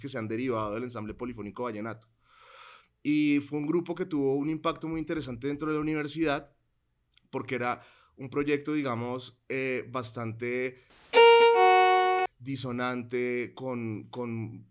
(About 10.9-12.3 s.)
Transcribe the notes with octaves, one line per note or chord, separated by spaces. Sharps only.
A#4
F#4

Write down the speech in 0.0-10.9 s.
que se han derivado del ensamble polifónico vallenato. Y fue un grupo que tuvo un impacto muy interesante dentro de la universidad porque era un proyecto, digamos, eh, bastante